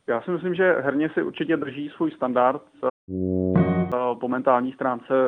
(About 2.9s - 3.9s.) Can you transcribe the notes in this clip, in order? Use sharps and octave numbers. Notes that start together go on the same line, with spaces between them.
F#2
F3 F#4 D#5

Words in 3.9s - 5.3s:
Po mentální stránce